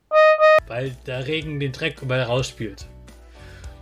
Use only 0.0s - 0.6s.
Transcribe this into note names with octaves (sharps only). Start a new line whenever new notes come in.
D#5
D#5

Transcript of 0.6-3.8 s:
weil der Regen den Dreck überall rausspült.